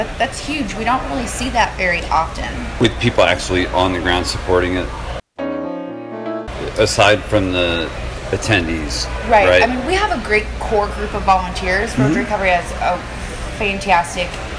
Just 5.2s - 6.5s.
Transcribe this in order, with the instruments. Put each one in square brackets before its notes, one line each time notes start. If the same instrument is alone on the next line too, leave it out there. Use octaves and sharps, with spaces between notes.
[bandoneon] E2 [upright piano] C#4 D#4
[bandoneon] F3
A#2
A3
[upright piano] E4